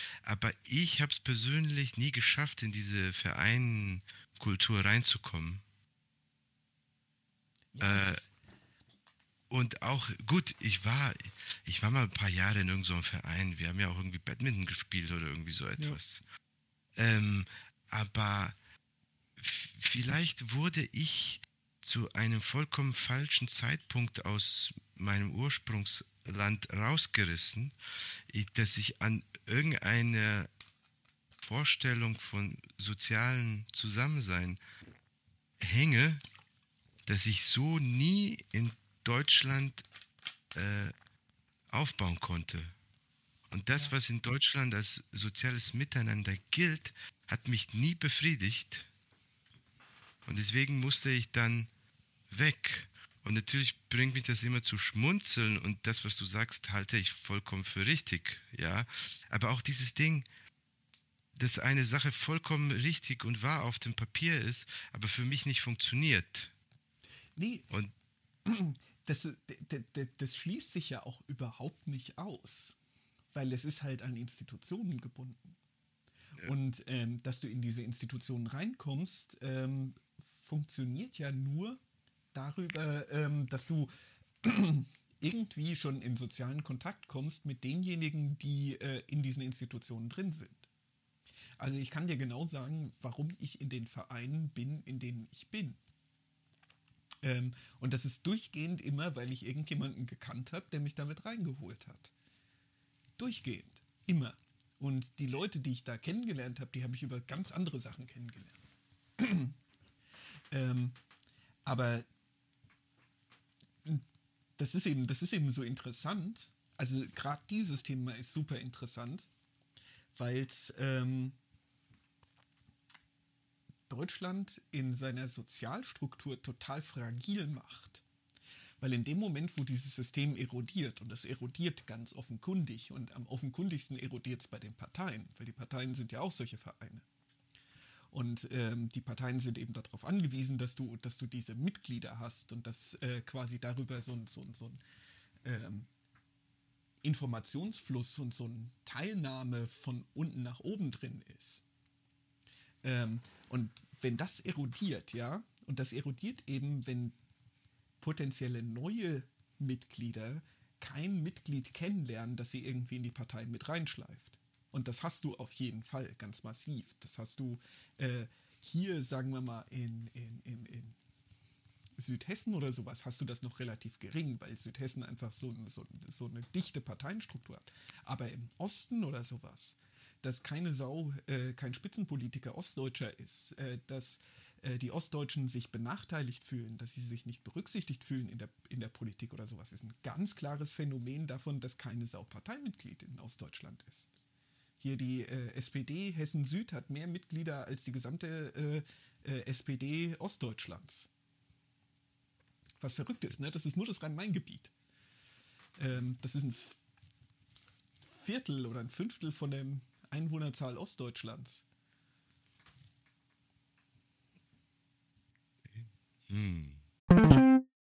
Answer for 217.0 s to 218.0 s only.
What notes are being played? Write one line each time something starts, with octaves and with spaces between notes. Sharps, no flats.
F3
A3
D#3
C3
C4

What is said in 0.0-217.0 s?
aber ich habe es persönlich nie geschafft, in diese Vereinkultur reinzukommen. Yes. Äh, und auch, gut, ich war, ich war mal ein paar Jahre in irgendeinem Verein. Wir haben ja auch irgendwie Badminton gespielt oder irgendwie so etwas. Ja. Ähm, aber vielleicht wurde ich zu einem vollkommen falschen Zeitpunkt aus meinem Ursprungsland rausgerissen, dass ich an irgendeine Vorstellung von sozialen Zusammensein hänge, dass ich so nie in Deutschland äh, aufbauen konnte. Und das, was in Deutschland als soziales Miteinander gilt, hat mich nie befriedigt. Und deswegen musste ich dann weg. Und natürlich bringt mich das immer zu schmunzeln und das, was du sagst, halte ich vollkommen für richtig, ja. Aber auch dieses Ding, dass eine Sache vollkommen richtig und wahr auf dem Papier ist, aber für mich nicht funktioniert. Nee. Und das, das, das schließt sich ja auch überhaupt nicht aus, weil es ist halt an Institutionen gebunden. Ja. Und ähm, dass du in diese Institutionen reinkommst, ähm, funktioniert ja nur, darüber, ähm, dass du irgendwie schon in sozialen Kontakt kommst mit denjenigen, die äh, in diesen Institutionen drin sind. Also ich kann dir genau sagen, warum ich in den Vereinen bin, in denen ich bin. Ähm, und das ist durchgehend immer, weil ich irgendjemanden gekannt habe, der mich damit reingeholt hat. Durchgehend. Immer. Und die Leute, die ich da kennengelernt habe, die habe ich über ganz andere Sachen kennengelernt. ähm, aber das ist eben, das ist eben so interessant. Also gerade dieses Thema ist super interessant, weil es ähm, Deutschland in seiner Sozialstruktur total fragil macht. Weil in dem Moment, wo dieses System erodiert, und es erodiert ganz offenkundig, und am offenkundigsten erodiert es bei den Parteien, weil die Parteien sind ja auch solche Vereine. Und ähm, die Parteien sind eben darauf angewiesen, dass du, dass du diese Mitglieder hast und dass äh, quasi darüber so ein, so ein, so ein ähm, Informationsfluss und so eine Teilnahme von unten nach oben drin ist. Ähm, und wenn das erodiert, ja, und das erodiert eben, wenn potenzielle neue Mitglieder kein Mitglied kennenlernen, das sie irgendwie in die Partei mit reinschleift. Und das hast du auf jeden Fall ganz massiv. Das hast du äh, hier, sagen wir mal, in, in, in, in Südhessen oder sowas hast du das noch relativ gering, weil Südhessen einfach so, so, so eine dichte Parteienstruktur hat. Aber im Osten oder sowas, dass keine Sau, äh, kein Spitzenpolitiker Ostdeutscher ist, äh, dass äh, die Ostdeutschen sich benachteiligt fühlen, dass sie sich nicht berücksichtigt fühlen in der, in der Politik oder sowas, ist ein ganz klares Phänomen davon, dass keine Sau Parteimitglied in Ostdeutschland ist. Hier die äh, SPD Hessen Süd hat mehr Mitglieder als die gesamte äh, äh, SPD Ostdeutschlands. Was verrückt ist, ne? Das ist nur das Rhein-Main-Gebiet. Ähm, das ist ein Viertel oder ein Fünftel von der Einwohnerzahl Ostdeutschlands. Hm.